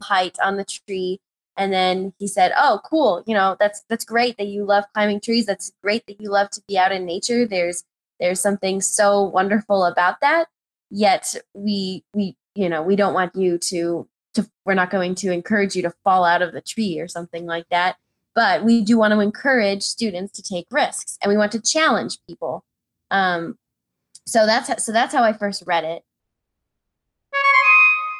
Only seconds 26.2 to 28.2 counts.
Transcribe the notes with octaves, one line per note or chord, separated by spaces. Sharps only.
C#5
C#6
C6
D#6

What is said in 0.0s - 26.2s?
height on the tree. And then he said oh cool. You know that's that's great that you love climbing trees. That's great that you love to be out in nature. There's there's something so wonderful about that. Yet we we you know we don't want you to to we're not going to encourage you to fall out of the tree or something like that but we do want to encourage students to take risks and we want to challenge people. Um, so that's so that's how I first read it.